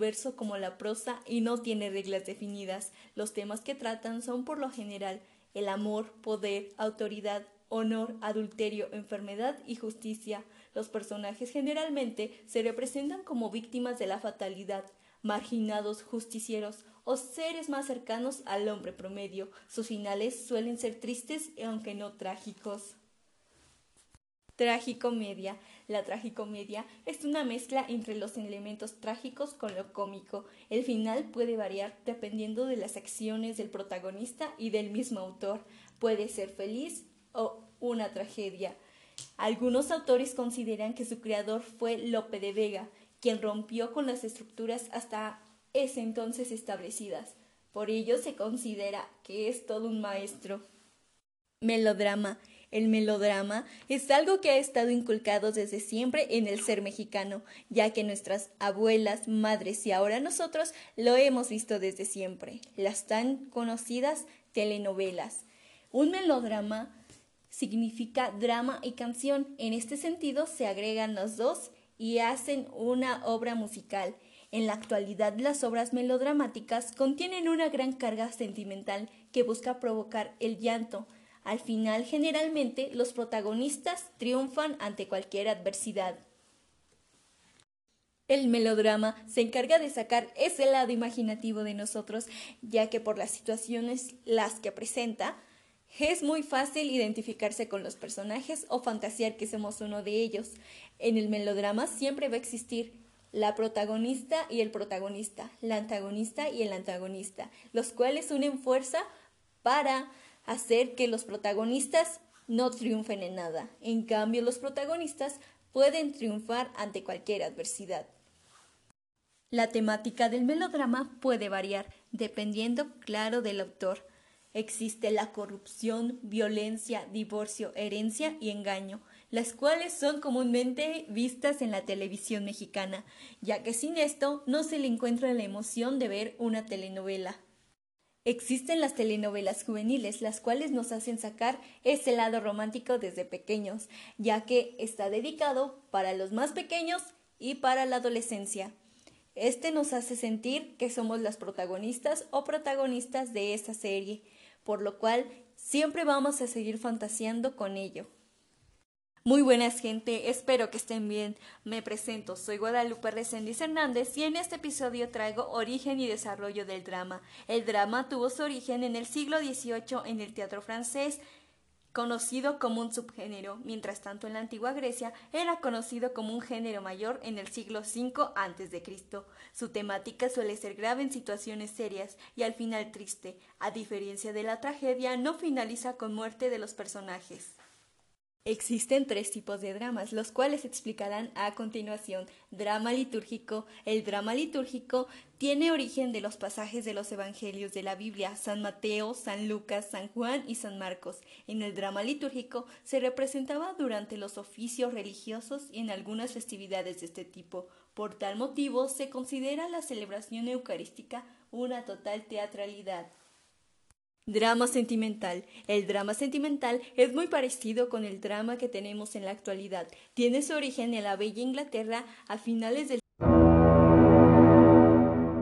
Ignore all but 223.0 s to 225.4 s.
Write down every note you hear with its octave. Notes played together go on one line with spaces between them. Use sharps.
A1 E2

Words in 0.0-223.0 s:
verso como la prosa y no tiene reglas definidas. Los temas que tratan son por lo general el amor, poder, autoridad, honor, adulterio, enfermedad y justicia. Los personajes generalmente se representan como víctimas de la fatalidad, marginados, justicieros o seres más cercanos al hombre promedio. Sus finales suelen ser tristes aunque no trágicos. Tragicomedia. La tragicomedia es una mezcla entre los elementos trágicos con lo cómico. El final puede variar dependiendo de las acciones del protagonista y del mismo autor. Puede ser feliz o una tragedia. Algunos autores consideran que su creador fue Lope de Vega, quien rompió con las estructuras hasta ese entonces establecidas. Por ello se considera que es todo un maestro. Melodrama. El melodrama es algo que ha estado inculcado desde siempre en el ser mexicano, ya que nuestras abuelas, madres y ahora nosotros lo hemos visto desde siempre, las tan conocidas telenovelas. Un melodrama significa drama y canción. En este sentido se agregan los dos y hacen una obra musical. En la actualidad las obras melodramáticas contienen una gran carga sentimental que busca provocar el llanto, al final, generalmente, los protagonistas triunfan ante cualquier adversidad. El melodrama se encarga de sacar ese lado imaginativo de nosotros, ya que por las situaciones las que presenta, es muy fácil identificarse con los personajes o fantasear que somos uno de ellos. En el melodrama siempre va a existir la protagonista y el protagonista, la antagonista y el antagonista, los cuales unen fuerza para hacer que los protagonistas no triunfen en nada. En cambio, los protagonistas pueden triunfar ante cualquier adversidad. La temática del melodrama puede variar, dependiendo, claro, del autor. Existe la corrupción, violencia, divorcio, herencia y engaño, las cuales son comúnmente vistas en la televisión mexicana, ya que sin esto no se le encuentra la emoción de ver una telenovela. Existen las telenovelas juveniles, las cuales nos hacen sacar ese lado romántico desde pequeños, ya que está dedicado para los más pequeños y para la adolescencia. Este nos hace sentir que somos las protagonistas o protagonistas de esa serie, por lo cual siempre vamos a seguir fantaseando con ello. Muy buenas gente, espero que estén bien. Me presento, soy Guadalupe Reséndiz Hernández y en este episodio traigo origen y desarrollo del drama. El drama tuvo su origen en el siglo XVIII en el teatro francés, conocido como un subgénero, mientras tanto en la antigua Grecia era conocido como un género mayor en el siglo V a.C. Su temática suele ser grave en situaciones serias y al final triste, a diferencia de la tragedia no finaliza con muerte de los personajes. Existen tres tipos de dramas, los cuales se explicarán a continuación. Drama litúrgico. El drama litúrgico tiene origen de los pasajes de los evangelios de la Biblia, San Mateo, San Lucas, San Juan y San Marcos. En el drama litúrgico se representaba durante los oficios religiosos y en algunas festividades de este tipo. Por tal motivo se considera la celebración eucarística una total teatralidad. Drama sentimental. El drama sentimental es muy parecido con el drama que tenemos en la actualidad. Tiene su origen en la bella Inglaterra a finales del